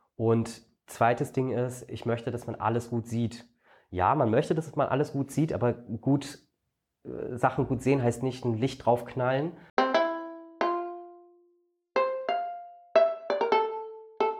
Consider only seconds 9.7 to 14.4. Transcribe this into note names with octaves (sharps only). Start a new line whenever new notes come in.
C4
E4
F4
C5
F5
E5
D5
A#4
A4
A4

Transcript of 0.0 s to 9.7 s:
und zweites Ding ist, ich möchte, dass man alles gut sieht. Ja, man möchte, dass man alles gut sieht, aber gut äh, Sachen gut sehen heißt nicht ein Licht draufknallen,